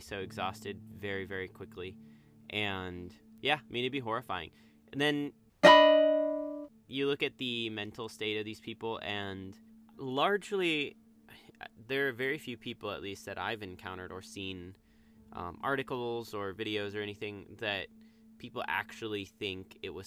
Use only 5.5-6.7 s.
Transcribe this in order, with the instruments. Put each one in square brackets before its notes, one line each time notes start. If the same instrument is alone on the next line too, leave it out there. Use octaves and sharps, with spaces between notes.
[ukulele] D4 D#5 E5 B5